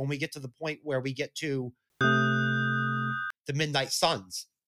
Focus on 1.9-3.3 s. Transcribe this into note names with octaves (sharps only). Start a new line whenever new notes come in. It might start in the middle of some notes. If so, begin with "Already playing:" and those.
C3 A3 D#6 F#6 G6